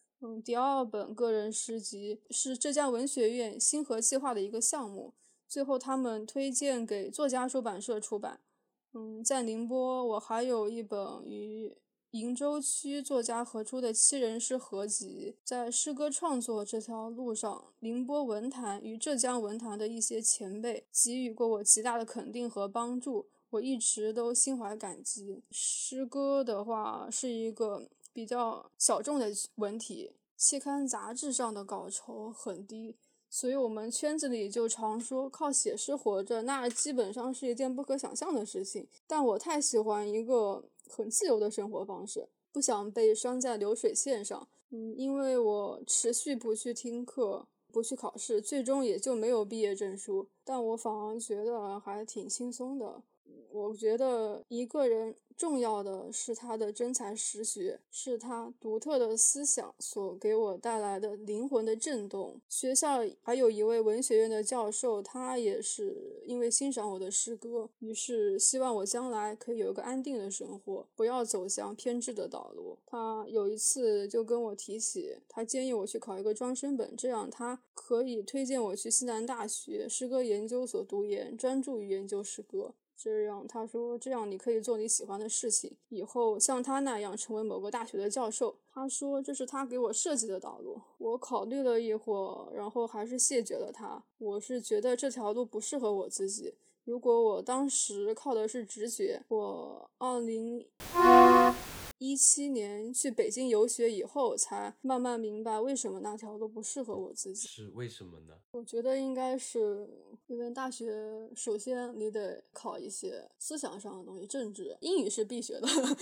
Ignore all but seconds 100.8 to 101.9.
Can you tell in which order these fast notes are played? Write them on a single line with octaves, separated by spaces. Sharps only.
F4 F#4 B3